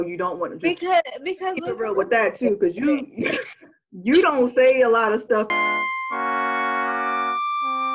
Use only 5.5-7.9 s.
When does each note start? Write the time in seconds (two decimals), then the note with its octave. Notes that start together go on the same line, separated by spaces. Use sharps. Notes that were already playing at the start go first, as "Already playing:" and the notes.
Already playing: G#3 B3 D4 F4 C6
6.11 A#3 C#4 F#4 C#6
6.87 D6
7.63 C4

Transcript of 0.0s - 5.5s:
you don't want to because because keep it listen, real with that too because you you don't say a lot of stuff